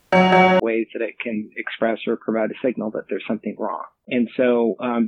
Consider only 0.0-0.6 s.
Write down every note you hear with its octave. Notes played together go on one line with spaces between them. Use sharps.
F#3
F#3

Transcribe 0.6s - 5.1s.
ways that it can express or provide a signal that there's something wrong. And so, um,